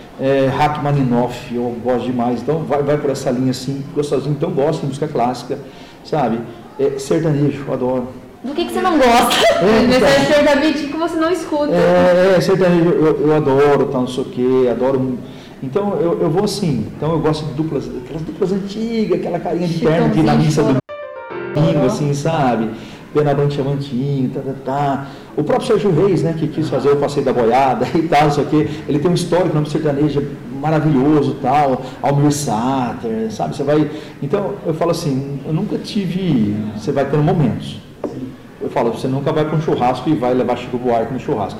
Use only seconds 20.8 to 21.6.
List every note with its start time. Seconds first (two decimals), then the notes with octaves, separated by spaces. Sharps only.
20.89 D5
21.03 C5
21.16 A#4
21.30 F2 C3 G3 F4 A4